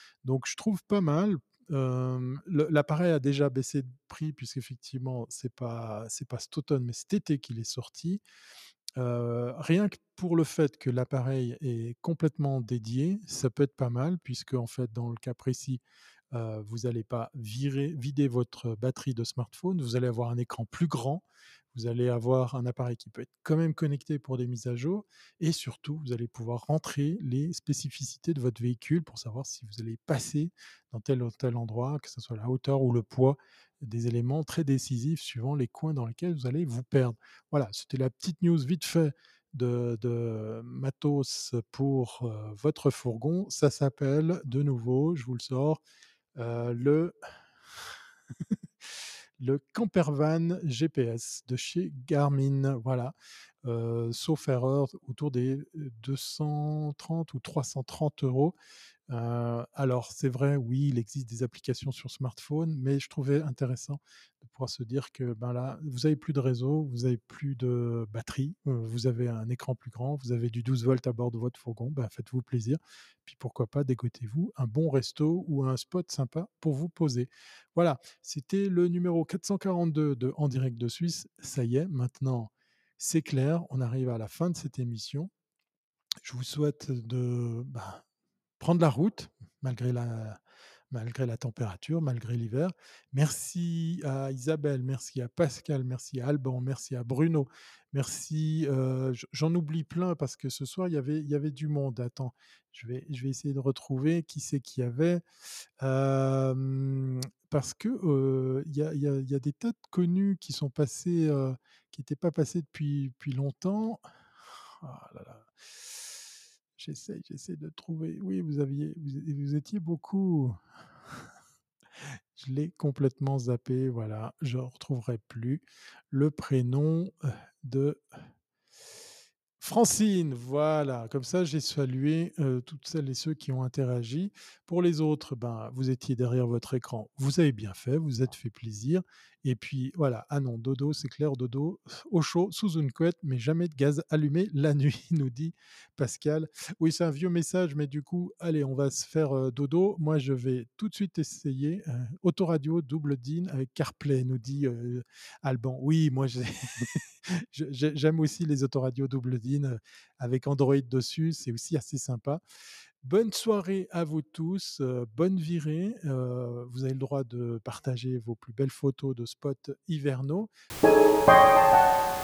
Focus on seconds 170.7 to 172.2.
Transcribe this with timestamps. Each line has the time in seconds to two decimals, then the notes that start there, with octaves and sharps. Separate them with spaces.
170.83 D#4 G#4 A4 C#5 G#5
171.28 C#5 D#5 G5 C6
171.56 A5
171.73 F#5 A5